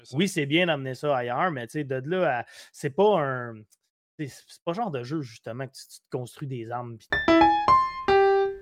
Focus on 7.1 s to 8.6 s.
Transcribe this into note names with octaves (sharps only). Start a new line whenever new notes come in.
A6
E4
G#5
C6
G4